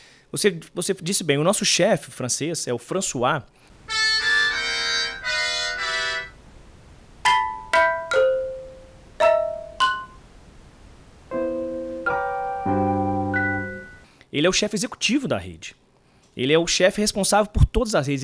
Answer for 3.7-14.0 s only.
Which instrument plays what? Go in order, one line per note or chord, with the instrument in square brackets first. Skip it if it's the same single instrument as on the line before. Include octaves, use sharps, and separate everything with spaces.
[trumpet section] A4
B3 D4 G#4 A#4 A5 D6
A#3 C4 E4 A#4 F#5 G5
B4 D#5 F5
F#4 G4 B4 D5 E5
[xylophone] A5 B5 A6 B6 C7 G7
E5 B5 F6 G6 B6 C#7
A4 C5 F6
D#5 E5 A#5 E6
C6 F#6 F#7
[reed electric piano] B3 E4 C5
[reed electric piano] B4 D6 [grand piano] C#5 A#5 [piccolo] G5 [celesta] F6
[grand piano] G2 [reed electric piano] G3 F#4 C5
[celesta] F#6 B6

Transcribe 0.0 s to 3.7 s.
Você, você disse bem, o nosso chefe francês é o François,